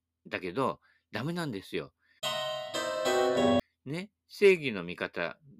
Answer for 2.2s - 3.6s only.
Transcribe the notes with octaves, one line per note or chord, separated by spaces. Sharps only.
D#5 E5 F#5 A#5 C6
D#4 E4 C5 D5
C4 D#4 F#4 B4 D5 E5
E2 G2 C#5